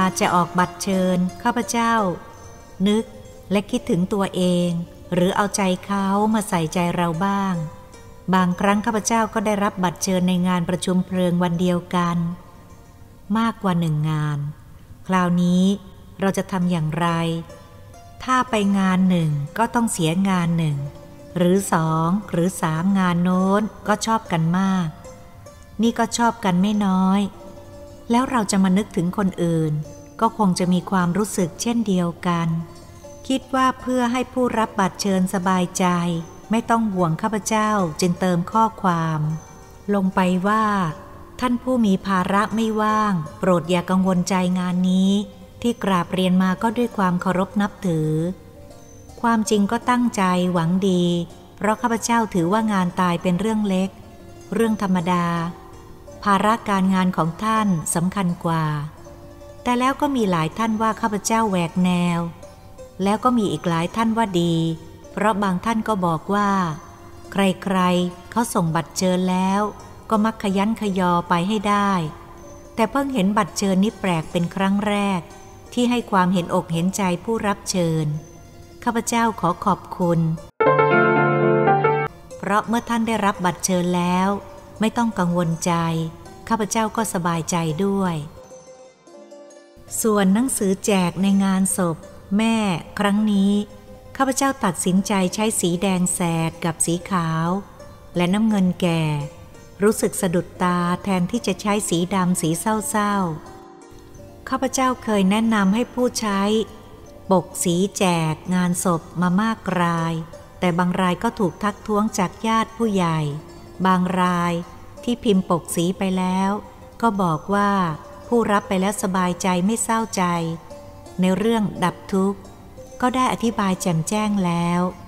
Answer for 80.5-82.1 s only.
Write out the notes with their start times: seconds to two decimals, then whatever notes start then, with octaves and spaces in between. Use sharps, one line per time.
80.60 A4
80.66 D3 C5
80.79 A4
80.91 F3 A3 F4
81.04 F4
81.16 D3 F4
81.41 F3 A3
81.67 D3 G4
81.84 A4